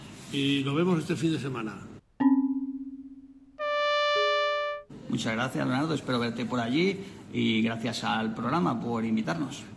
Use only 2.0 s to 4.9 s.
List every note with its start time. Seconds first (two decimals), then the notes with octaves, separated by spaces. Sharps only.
2.20 C4 C#4 B5
3.61 D5
4.16 G#4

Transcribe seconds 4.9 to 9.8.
Muchas gracias, Leonardo. Espero verte por allí y gracias al programa por invitarnos.